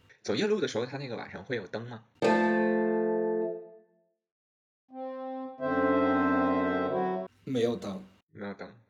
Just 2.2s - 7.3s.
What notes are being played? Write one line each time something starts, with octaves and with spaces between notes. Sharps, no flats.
F3 A3
C4
F#2 D3 C4 C5 E5
F#3 E4 F#4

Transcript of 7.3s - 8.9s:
没有灯，没有灯。